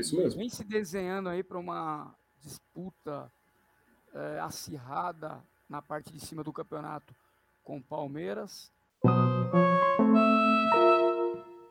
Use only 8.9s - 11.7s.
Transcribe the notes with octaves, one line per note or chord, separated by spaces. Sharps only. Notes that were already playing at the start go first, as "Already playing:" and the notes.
B2 F#3 C5 D#6
F3 C#5
C6
A3 C4
E5
F4 A#4 A#5